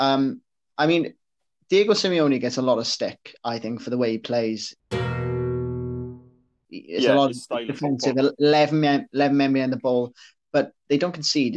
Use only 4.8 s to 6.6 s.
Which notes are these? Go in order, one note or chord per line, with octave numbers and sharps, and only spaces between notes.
E2 B2 A#3